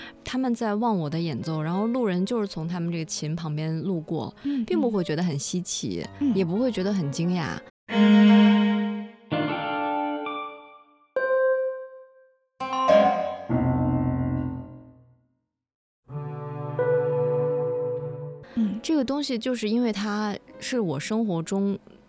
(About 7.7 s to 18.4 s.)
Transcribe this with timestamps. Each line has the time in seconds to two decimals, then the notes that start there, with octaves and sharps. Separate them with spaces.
7.89 G#3 A#3
9.32 D#3 D4 F4
9.48 D4 A4 F5 G5
10.26 D6
11.16 C5
12.60 C4
12.73 C6
12.88 F#2 G#3 B3 D5 D#5 F5
13.49 F1 B1
16.07 B2 D3
16.79 B4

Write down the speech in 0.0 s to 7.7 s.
他们在忘我的演奏，然后路人就是从他们这个琴旁边路过，并不会觉得很稀奇，也不会觉得很惊讶。